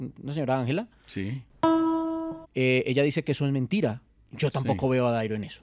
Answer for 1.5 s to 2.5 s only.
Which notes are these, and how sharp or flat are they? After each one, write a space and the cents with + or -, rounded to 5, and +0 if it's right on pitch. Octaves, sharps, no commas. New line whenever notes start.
E4 -25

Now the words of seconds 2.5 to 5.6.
eh, ella dice que eso es mentira. Yo tampoco veo a Dairo en eso.